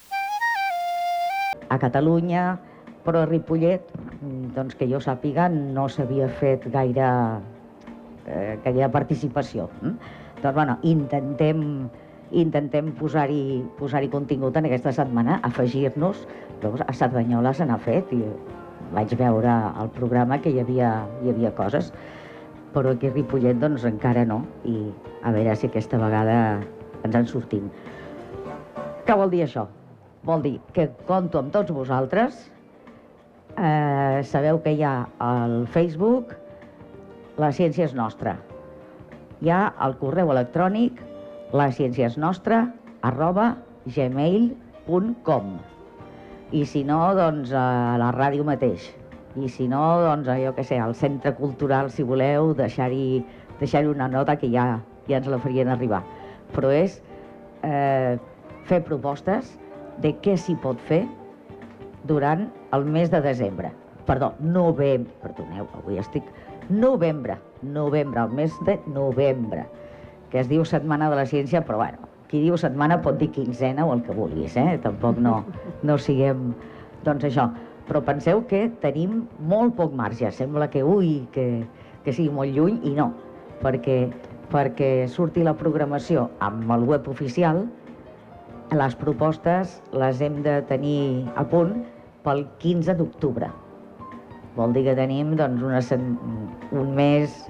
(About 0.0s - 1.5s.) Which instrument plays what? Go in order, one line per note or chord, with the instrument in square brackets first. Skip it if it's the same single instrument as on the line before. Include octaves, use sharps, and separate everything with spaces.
[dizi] G5
G#5
A#5
G5
F5
G5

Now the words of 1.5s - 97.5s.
a Catalunya, però a Ripollet, doncs que jo sàpiga, no s'havia fet gaire, eh, gaire participació. Mm? Doncs, bueno, intentem, intentem posar-hi posar, contingut en aquesta setmana, afegir-nos, doncs a Cerdanyola se n'ha fet i vaig veure al programa que hi havia, hi havia coses, però aquí a Ripollet doncs encara no, i a veure si aquesta vegada ens en sortim. Què vol dir això? Vol dir que conto amb tots vosaltres, eh, sabeu que hi ha al Facebook La ciència és nostra. Hi ha el correu electrònic la ciència és nostra arroba gmail.com i si no, doncs a la ràdio mateix i si no, doncs jo que sé, al centre cultural, si voleu, deixar-hi deixar, una nota que ja, ja ens la farien arribar. Però és eh, fer propostes de què s'hi pot fer durant el mes de desembre. Perdó, novembre, perdoneu, avui estic... Novembre, novembre, el mes de novembre, que es diu Setmana de la Ciència, però bueno, qui diu setmana pot dir quinzena o el que vulguis, eh? Tampoc no, no siguem... Doncs això, però penseu que tenim molt poc marge, sembla que ui, que, que sigui molt lluny, i no, perquè, perquè surti la programació amb el web oficial, les propostes les hem de tenir a punt pel 15 d'octubre. Vol dir que tenim doncs, una, un mes